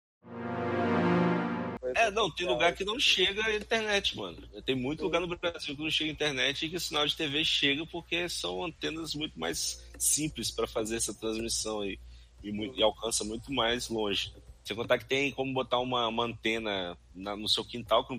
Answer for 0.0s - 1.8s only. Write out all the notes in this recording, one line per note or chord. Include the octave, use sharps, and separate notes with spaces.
G2 B2 F3 A#3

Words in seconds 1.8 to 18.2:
É, não, tem lugar que não chega a internet, mano. Tem muito lugar no Brasil que não chega a internet e que o sinal de TV chega porque são antenas muito mais simples para fazer essa transmissão aí. E, muito- e alcança muito mais longe. Sem contar que tem como botar uma, uma antena na- no seu quintal que não